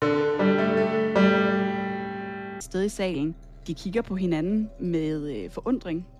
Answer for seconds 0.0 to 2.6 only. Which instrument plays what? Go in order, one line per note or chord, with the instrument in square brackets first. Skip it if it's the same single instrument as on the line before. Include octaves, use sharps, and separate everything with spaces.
[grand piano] D3
G3
A3
A3
G3